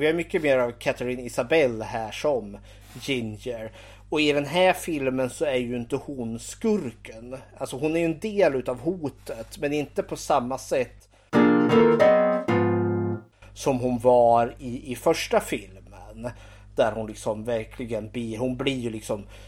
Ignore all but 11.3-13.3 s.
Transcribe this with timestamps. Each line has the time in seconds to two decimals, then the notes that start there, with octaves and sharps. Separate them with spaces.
11.33 C3 F3 A#3 D4 F4 G#4
11.69 D#3 E3 A#3 D4 F4 A4
11.99 F#3 B3 C4 G#4 D5 D#5
12.48 G#2 F3 B3 F4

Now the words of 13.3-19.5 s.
som hon var i, i första filmen. Där hon liksom verkligen blir, hon blir ju liksom